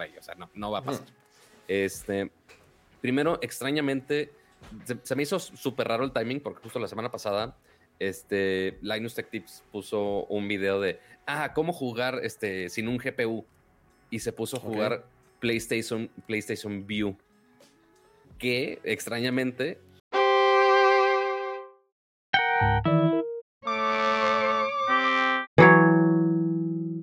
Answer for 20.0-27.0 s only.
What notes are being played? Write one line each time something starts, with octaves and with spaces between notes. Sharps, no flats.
G4 C5
A#4 F#5 G5 C#7
C#2 G#2 A5
D#3 E3 E4 D5
A#4
A3 C#5 D6
C4 G4
E3 F#3 C#5